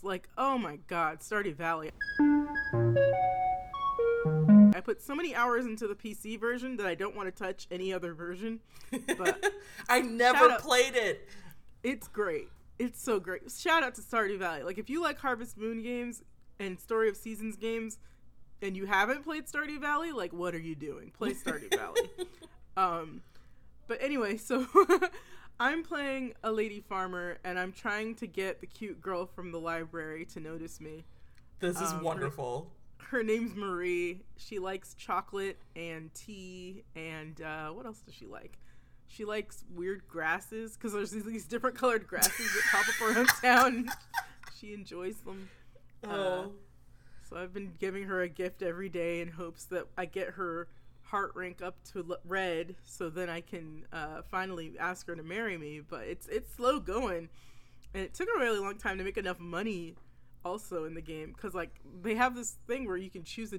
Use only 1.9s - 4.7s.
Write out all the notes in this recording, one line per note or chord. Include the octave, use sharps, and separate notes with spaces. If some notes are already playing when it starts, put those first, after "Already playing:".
G#6
D4
G#6
A#2
C#5
F#5
C#6
A#4
D#3
G#3